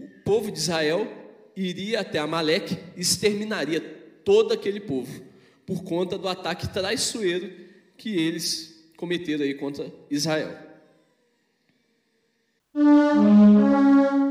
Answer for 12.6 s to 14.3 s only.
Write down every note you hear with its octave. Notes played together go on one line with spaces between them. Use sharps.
D4
G#3
C#4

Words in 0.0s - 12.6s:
povo de Israel iria até Amaleque e exterminaria todo aquele povo por conta do ataque traiçoeiro que eles cometeram aí contra Israel.